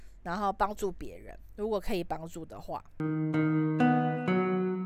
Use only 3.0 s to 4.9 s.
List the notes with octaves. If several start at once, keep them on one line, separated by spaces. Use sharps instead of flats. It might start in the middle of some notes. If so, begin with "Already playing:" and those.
Already playing: D#3
D#3
B3
F#3